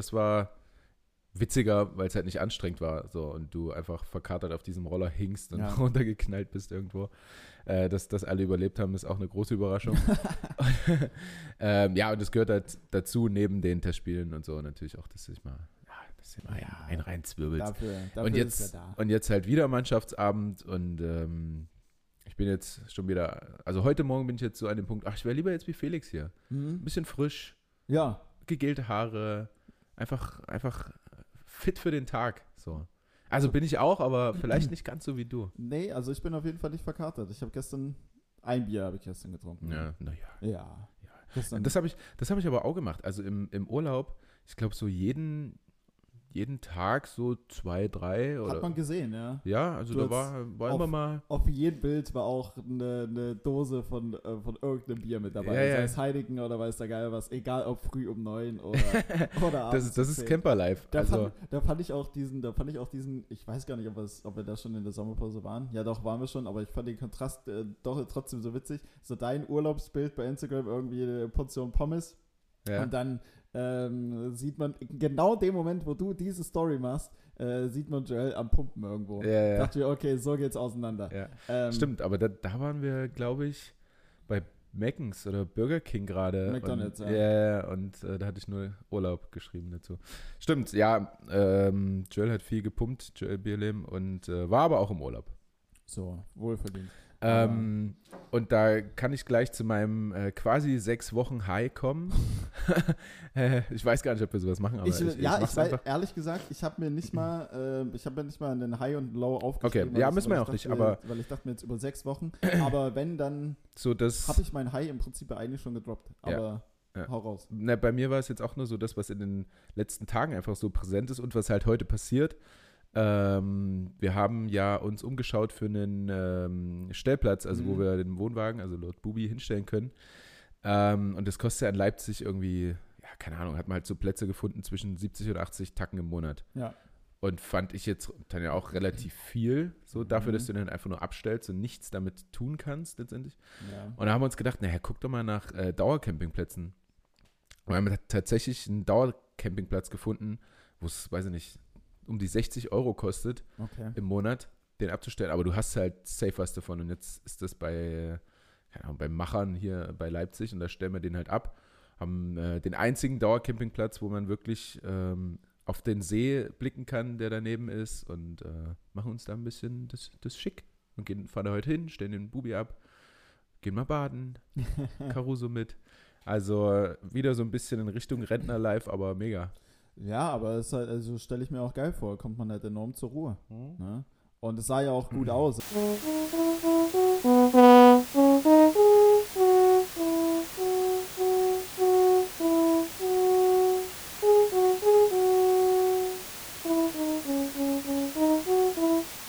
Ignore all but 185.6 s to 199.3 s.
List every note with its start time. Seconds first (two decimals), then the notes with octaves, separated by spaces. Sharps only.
185.73 G#3
186.03 D#4
186.33 E4
186.64 E4
186.94 F#4
187.24 B3
187.54 B3
188.15 C#4
188.46 D#4
188.76 G#4
189.37 F#4
189.97 E4
190.58 F#4
191.19 F#4
191.79 F#4
192.40 E4
193.01 F#4
194.22 G#4
194.52 F#4
194.83 G#4
195.13 F#4
196.65 E4
196.95 D#4
197.26 C#4
197.56 C#4
197.86 C#4
198.16 D#4
198.47 F#4
198.77 E4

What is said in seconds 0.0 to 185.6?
Das war witziger, weil es halt nicht anstrengend war. So und du einfach verkatert auf diesem Roller hingst und Ja. runtergeknallt bist irgendwo. Äh, dass das alle überlebt haben, ist auch eine große Überraschung. ähm, ja, und es gehört halt dazu, neben den Testspielen und so natürlich auch, dass ich mal, ja, dass du mal Ja. ein, ein reinzwirbelst. Dafür, dafür Und ist jetzt, er da. und jetzt halt wieder Mannschaftsabend und ähm, ich bin jetzt schon wieder, also heute Morgen bin ich jetzt so an dem Punkt, ach, ich wäre lieber jetzt wie Felix hier. Ein Mhm. bisschen frisch, Ja, gegelte Haare, einfach, einfach fit für den Tag. So. Also bin ich auch, aber vielleicht nicht ganz so wie du. nee, also ich bin auf jeden Fall nicht verkatert. Ich habe gestern, ein Bier habe ich gestern getrunken. Ja, naja. Ja. Ja. Das habe ich, das hab ich aber auch gemacht. Also im, im Urlaub, ich glaube so jeden, jeden Tag so zwei, drei oder. Hat man gesehen, ja. ja, also Du da war, war auf- immer mal. Auf jedem Bild war auch eine, eine Dose von, äh, von irgendeinem Bier mit dabei. Ja, ja. Sei es Heinigen oder weiß der Geil was. Egal ob früh um neun oder, oder abends. Das, ist- das ist 10. Camperlife. Da, Also, fand, da fand ich auch diesen, da fand ich auch diesen, ich weiß gar nicht, ob, es, ob wir da schon in der Sommerpause waren. Ja, doch, waren wir schon, aber ich fand den Kontrast äh, doch trotzdem so witzig. So dein Urlaubsbild bei Instagram, irgendwie eine Portion Pommes. ja. Und dann ähm, sieht man, genau dem Moment, wo du diese Story machst, äh, sieht man Joel am Pumpen irgendwo. Ja, ja. Dachte ich, okay, so geht's auseinander. ja. Ähm, Stimmt, aber da, da waren wir, glaube ich, bei Mackens oder Burger King gerade. McDonald's, und, ja. ja. und äh, da hatte ich nur Urlaub geschrieben dazu. Stimmt, ja, ähm, Joel hat viel gepumpt, Joel Bierlehm, und äh, war aber auch im Urlaub. So, wohlverdient. Ähm, und da kann ich gleich zu meinem äh, quasi sechs Wochen High kommen. äh, ich weiß gar nicht, ob wir sowas machen, aber Ich, ich, ja, ich mach's weiß, ehrlich gesagt, ich habe mir nicht mal, äh, ich habe mir nicht mal einen High und Low aufgeschrieben. Okay, ja, ich- müssen wir ich auch nicht, dachte, aber- Weil ich dachte mir jetzt über sechs Wochen, aber wenn, dann So das. habe ich mein High im Prinzip eigentlich schon gedroppt. Ja, Aber ja. hau raus. Na, bei mir war es jetzt auch nur so das, was in den letzten Tagen einfach so präsent ist und was halt heute passiert. Ähm, wir haben ja uns umgeschaut für einen ähm, Stellplatz, also wo Mhm. wir den Wohnwagen, also Lord Bubi, hinstellen können. Ähm, und das kostet ja in Leipzig irgendwie, ja, keine Ahnung, hat man halt so Plätze gefunden zwischen 70 und 80 Tacken im Monat. Ja. Und fand ich jetzt dann ja auch relativ viel, so dafür, Mhm. dass du den einfach nur abstellst und nichts damit tun kannst letztendlich. ja. Und da haben wir uns gedacht, naja, guck doch mal nach äh, Dauercampingplätzen. Und wir haben tatsächlich einen Dauercampingplatz gefunden, wo es, weiß ich nicht, um die 60 Euro kostet Okay. im Monat, den abzustellen. Aber du hast halt safe was davon. Und jetzt ist das bei, keine Ahnung, bei Machern hier bei Leipzig und da stellen wir den halt ab. Haben äh, den einzigen Dauercampingplatz, wo man wirklich ähm, auf den See blicken kann, der daneben ist und äh, machen uns da ein bisschen das, das schick. Und gehen, fahren da heute hin, stellen den Bubi ab, gehen mal baden, Caruso mit. Also äh, wieder so ein bisschen in Richtung Rentner-Life, aber mega. Ja, aber es halt, also stelle ich mir auch geil vor, kommt man halt enorm zur Ruhe. Ne? Und es sah ja auch gut aus.